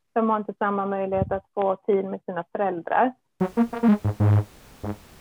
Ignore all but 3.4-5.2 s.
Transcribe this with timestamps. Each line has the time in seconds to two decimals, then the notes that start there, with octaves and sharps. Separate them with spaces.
3.41 F#3
3.57 A#3
3.73 A#3
3.83 A#3
3.88 G#3
4.04 G#2
4.20 G#2
4.83 G#2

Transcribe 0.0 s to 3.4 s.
De har inte samma möjlighet att få tid med sina föräldrar.